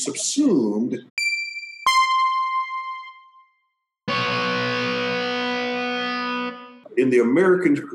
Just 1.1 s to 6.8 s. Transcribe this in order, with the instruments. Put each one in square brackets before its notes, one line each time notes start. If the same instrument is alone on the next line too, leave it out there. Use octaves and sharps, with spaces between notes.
[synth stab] D7
C6
[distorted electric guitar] B3 C#5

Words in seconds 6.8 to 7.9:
in the American